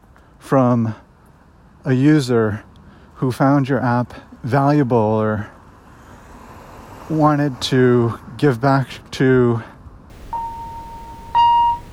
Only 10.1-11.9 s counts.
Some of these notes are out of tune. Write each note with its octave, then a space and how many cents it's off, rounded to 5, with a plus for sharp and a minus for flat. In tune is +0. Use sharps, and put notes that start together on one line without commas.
A#5 -20
A#5 +20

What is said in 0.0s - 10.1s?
from a user who found your app valuable or wanted to give back to